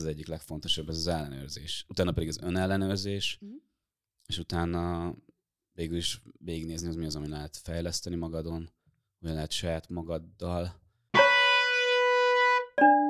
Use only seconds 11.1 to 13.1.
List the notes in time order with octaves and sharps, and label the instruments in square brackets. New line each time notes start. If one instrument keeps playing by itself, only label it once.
[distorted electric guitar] B4 [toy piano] C#5 A#5 C#6
[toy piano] D4 D5